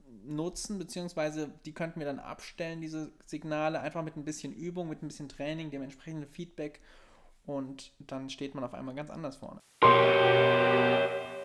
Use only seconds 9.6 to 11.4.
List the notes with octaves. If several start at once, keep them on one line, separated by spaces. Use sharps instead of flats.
B2 G4 A#4 C#5 C6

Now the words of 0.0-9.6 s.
nutzen, beziehungsweise die könnten wir dann abstellen, diese Signale, einfach mit ein bisschen Übung, mit ein bisschen Training, dem entsprechenden Feedback und dann steht man auf einmal ganz anders vorne.